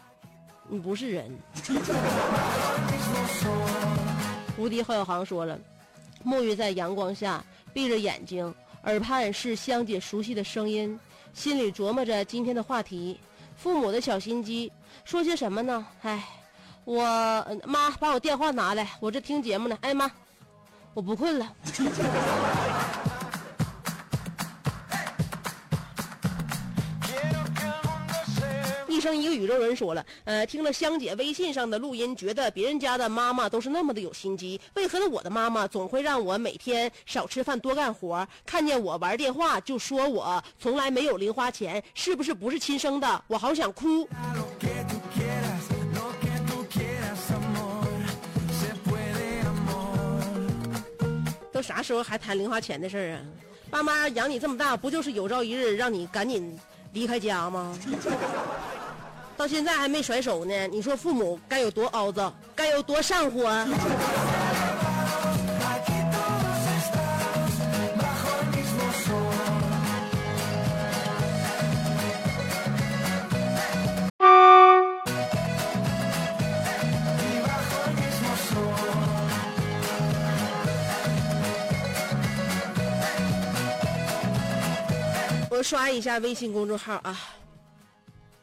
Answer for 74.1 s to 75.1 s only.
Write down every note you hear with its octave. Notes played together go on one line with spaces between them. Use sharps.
F#4 D6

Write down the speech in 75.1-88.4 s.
我刷一下微信公众号啊。